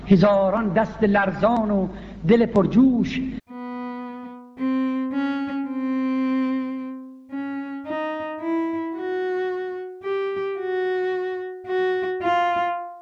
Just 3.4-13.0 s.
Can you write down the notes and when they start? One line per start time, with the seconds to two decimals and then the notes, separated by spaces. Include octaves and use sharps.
3.51 B3
4.59 C4
5.13 C#4
5.68 C4
7.31 C#4
7.86 D#4
8.40 E4
8.95 F#4
10.04 G4
10.59 F#4
11.67 F#4
12.22 F4